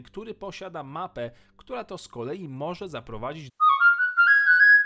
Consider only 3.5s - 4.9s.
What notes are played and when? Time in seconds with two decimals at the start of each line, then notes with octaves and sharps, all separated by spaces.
3.60 D#6
3.69 C#6
3.80 F6
3.98 F#6
4.17 F6
4.27 G#6
4.47 F#6
4.60 G#6